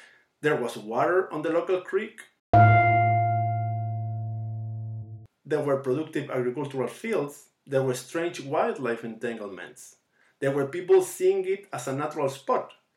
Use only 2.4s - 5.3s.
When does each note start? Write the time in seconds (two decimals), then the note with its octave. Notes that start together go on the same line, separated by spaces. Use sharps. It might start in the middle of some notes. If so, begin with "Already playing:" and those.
2.54 A2 F5